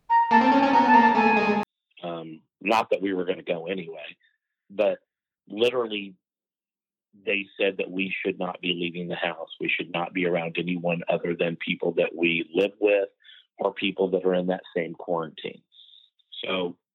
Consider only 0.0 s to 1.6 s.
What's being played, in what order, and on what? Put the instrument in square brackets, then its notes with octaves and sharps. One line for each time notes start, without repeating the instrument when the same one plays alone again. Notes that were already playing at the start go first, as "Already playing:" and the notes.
[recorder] A#5
[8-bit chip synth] A#3 [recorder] A5
[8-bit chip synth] C4
[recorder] A5
[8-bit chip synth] C#4
[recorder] G#5
[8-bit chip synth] C#4
[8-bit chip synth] B3 [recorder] A#5
[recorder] A5
[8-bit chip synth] A#3 [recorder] A#5
[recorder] A5
[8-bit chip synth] A3 [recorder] G#5
[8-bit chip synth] G#3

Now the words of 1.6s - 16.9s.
Um, not that we were going to go anyway, but literally they said that we should not be leaving the house. We should not be around anyone other than people that we live with or people that are in that same quarantine. So,